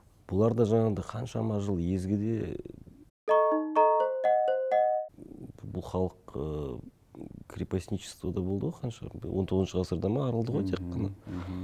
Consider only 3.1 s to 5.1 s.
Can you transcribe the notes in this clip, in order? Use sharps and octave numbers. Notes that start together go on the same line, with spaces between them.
A4 D#5 A#5 C#6
D#4
A4 D#5 A#5 C#6
C5
D#5 F#5
C5
D#5 F#5